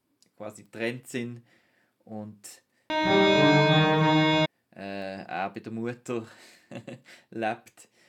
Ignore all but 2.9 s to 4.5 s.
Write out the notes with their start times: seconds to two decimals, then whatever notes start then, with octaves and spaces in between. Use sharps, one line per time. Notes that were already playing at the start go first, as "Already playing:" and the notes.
Already playing: D#4
3.03 G3
3.35 D3
3.68 D#3
4.00 D#3 D#4